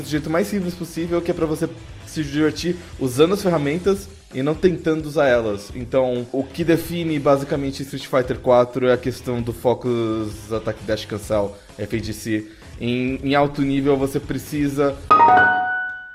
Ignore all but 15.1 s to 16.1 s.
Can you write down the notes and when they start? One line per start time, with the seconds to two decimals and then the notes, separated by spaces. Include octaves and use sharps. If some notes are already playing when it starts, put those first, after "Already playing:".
15.11 D#6
15.19 A#5
15.28 F#5
15.37 F#6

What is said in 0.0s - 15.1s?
do jeito mais simples possível, que é para você se divertir usando as ferramentas e não tentando usar elas. Então, o que define basicamente Street Fighter 4 é a questão do Focus Attack Dash Cancel, FADC. Em, em alto nível você precisa